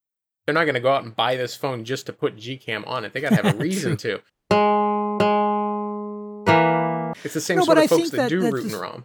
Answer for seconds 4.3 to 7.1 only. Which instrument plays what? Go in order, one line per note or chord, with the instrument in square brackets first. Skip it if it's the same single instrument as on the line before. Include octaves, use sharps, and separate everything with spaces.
[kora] G#3
G#3
E3 A#3 B4